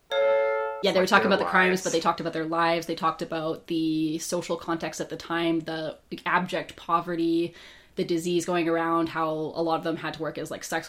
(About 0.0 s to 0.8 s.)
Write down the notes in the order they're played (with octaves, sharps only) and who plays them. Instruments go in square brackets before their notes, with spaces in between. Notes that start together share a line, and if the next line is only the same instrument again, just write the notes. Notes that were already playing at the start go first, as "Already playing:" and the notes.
[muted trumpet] A4 [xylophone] C#5 [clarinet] F5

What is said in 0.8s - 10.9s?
Yeah, they were talking about the crimes, but they talked about their lives. They talked about the social context at the time, the abject poverty, the disease going around, how a lot of them had to work as like sex